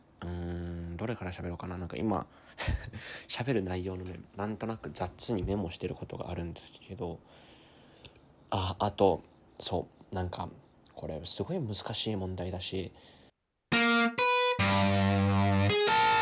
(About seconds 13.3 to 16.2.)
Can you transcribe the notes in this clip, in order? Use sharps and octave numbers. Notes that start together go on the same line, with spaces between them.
A#3
B4
G2
G#4
A#4 A5